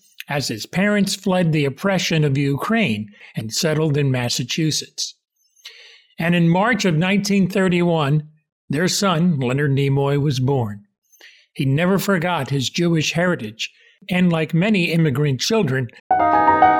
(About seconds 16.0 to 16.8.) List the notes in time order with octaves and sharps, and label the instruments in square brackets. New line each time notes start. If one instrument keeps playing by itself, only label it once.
[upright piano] F#5
[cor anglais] D#4 [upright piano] F5
[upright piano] G#5
A#5
F#5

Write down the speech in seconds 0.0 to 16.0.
as his parents fled the oppression of Ukraine and settled in Massachusetts. And in March of 1931, their son, Leonard Nimoy, was born. He never forgot his Jewish heritage, and like many immigrant children